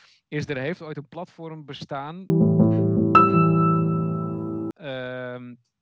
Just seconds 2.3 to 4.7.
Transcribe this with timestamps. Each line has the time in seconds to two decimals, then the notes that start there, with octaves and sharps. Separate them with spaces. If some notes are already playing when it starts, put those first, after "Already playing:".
Already playing: E3 G3
2.40 A2
2.59 A2
2.78 G3
2.96 A2
3.15 G3 E6
3.33 E3